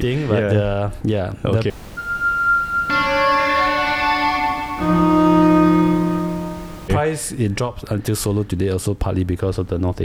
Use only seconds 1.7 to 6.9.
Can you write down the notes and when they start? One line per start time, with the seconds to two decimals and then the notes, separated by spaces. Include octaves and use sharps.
1.97 F6
2.90 D4 C#5 C#6
3.59 F#5
4.78 F3 D#4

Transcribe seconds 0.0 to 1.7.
thing, but Yeah. uh, yeah, Okay.